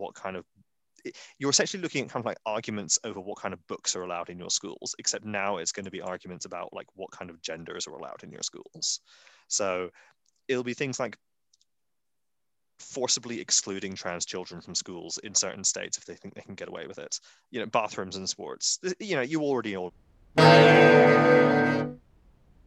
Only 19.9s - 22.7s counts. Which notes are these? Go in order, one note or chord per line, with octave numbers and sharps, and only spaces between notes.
A2 D3 D#3 B3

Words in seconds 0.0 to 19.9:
what kind of you're essentially looking at kind of like arguments over what kind of books are allowed in your schools, except now it's going to be arguments about like what kind of genders are allowed in your schools. So it'll be things like forcibly excluding trans children from schools in certain states if they think they can get away with it. You know, bathrooms and sports. You know, you already all